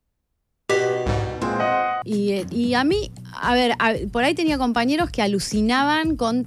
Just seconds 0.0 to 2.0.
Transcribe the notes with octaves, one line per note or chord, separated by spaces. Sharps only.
B2 D#3 G4 B6
C2 G#2
A#2 G#3 C4 C5
D#5 F#5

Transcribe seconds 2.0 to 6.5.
Y, eh, y a mí, a ver, a- por ahí tenía compañeros que alucinaban con